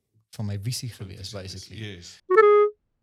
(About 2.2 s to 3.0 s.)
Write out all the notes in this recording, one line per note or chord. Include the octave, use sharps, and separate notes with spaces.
F#4
A4
G#4